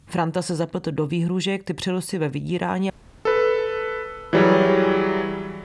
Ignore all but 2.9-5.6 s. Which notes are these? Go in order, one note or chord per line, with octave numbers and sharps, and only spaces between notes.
A4 B4
E3 F#3 G3 G#4 C#5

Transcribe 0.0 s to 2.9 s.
Franta se zapletl do výhružek, ty přirosty ve vydírání